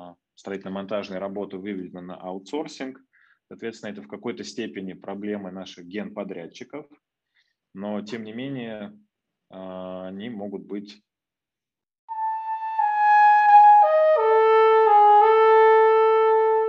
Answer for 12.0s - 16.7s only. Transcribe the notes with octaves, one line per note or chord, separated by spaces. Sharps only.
A5
G#5
G#5
D#5
A4
G#4
A4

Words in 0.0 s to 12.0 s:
строительно-монтажные работы выведены на аутсорсинг. Соответственно, это в какой-то степени проблемы наших генподрядчиков, но тем не менее э, они могут быть